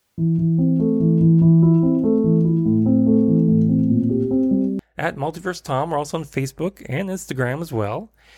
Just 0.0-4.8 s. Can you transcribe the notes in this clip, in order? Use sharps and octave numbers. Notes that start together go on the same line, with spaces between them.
E3
E3
C4
A3
E3
E3
E3
E4
C4
A3
E3
E4
A2
C4
A3
E3
A2
C4
A#2
G4
C4
G3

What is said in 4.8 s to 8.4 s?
at Multiverse Tom. We're also on Facebook and Instagram as well.